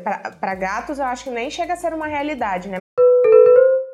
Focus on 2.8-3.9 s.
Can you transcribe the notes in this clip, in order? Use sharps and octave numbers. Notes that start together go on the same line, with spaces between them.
B4
A4
B4
B4
C5